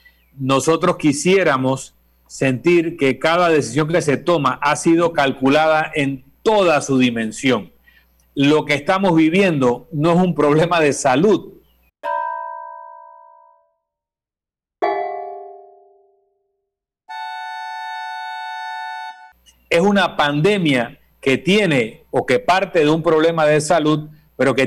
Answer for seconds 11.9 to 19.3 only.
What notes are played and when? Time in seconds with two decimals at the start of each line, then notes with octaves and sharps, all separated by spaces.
12.03 D5 E5 A#5 B5 G6
14.82 G4 G#4 D#5 F5 F#5 G#5
17.09 F#5 A5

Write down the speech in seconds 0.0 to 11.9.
Nosotros quisiéramos sentir que cada decisión que se toma ha sido calculada en toda su dimensión. Lo que estamos viviendo no es un problema de salud,